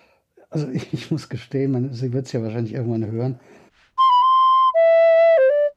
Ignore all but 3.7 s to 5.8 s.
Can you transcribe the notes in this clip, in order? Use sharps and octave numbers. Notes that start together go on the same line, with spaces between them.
C6
B5
C6
E5
C5
D5